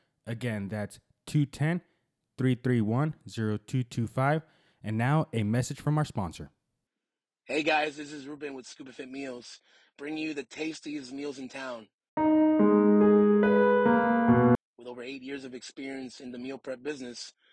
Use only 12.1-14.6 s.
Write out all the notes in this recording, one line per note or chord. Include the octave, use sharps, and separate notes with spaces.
D#4
G#3
G#4
B4
A#3
B2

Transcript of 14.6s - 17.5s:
With over eight years of experience in the meal prep business,